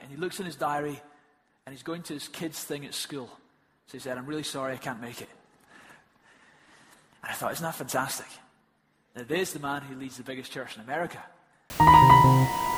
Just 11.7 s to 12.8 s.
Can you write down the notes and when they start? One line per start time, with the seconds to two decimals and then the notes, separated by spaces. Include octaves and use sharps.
11.80 D#3 A#5
11.87 B5
11.94 A#5
12.02 C3
12.10 B5
12.24 C3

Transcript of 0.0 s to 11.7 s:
And he looks in his diary and he's going to his kids' thing at school. So he said, I'm really sorry I can't make it. And I thought, Isn't that fantastic? Now, there's the man who leads the biggest church in America.